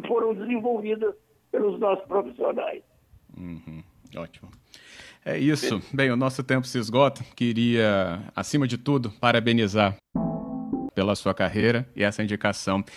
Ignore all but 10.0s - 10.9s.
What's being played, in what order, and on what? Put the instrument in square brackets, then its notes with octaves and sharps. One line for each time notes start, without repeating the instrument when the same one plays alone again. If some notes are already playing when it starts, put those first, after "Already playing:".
[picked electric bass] E3 A3 C4
C4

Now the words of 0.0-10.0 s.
foram desenvolvidas pelos nossos profissionais. Uhum, ótimo. É isso. Bem, o nosso tempo se esgota. Queria, acima de tudo, parabenizar